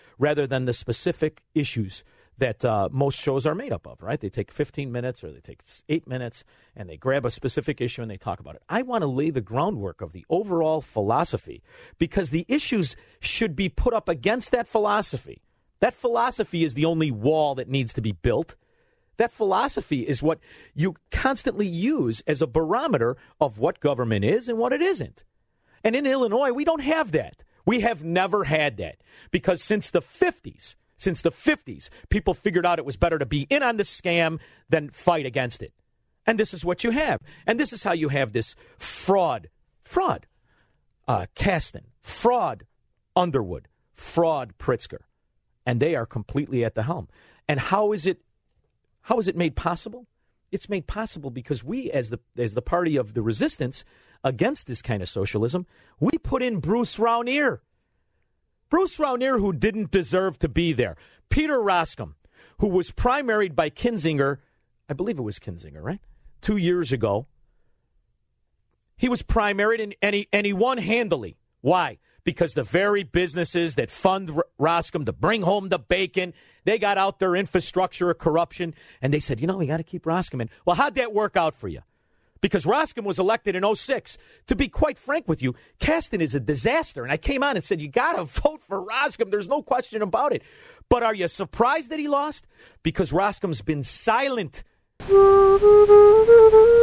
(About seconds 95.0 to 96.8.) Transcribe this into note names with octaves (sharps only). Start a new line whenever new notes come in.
G4
G#4
G#4
A4
A#4
A4
A4
A#4